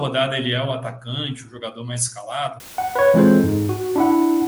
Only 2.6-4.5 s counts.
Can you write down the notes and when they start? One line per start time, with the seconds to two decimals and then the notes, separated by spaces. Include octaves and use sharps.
2.78 F#5
2.95 B4 C#5
3.14 E3 G#3 C4 F4 A4 C5
3.44 G#2
3.69 F#4
3.96 D4 E4 F#5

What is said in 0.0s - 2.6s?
rodada ele é o atacante, o jogador mais escalado,